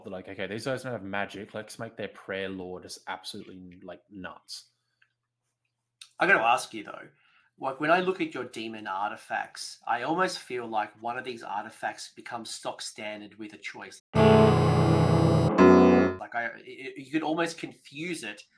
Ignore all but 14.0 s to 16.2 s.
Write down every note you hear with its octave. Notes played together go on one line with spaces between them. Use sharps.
B1 F#2 B2 D#3 G#3 A3
E3
F#2 B3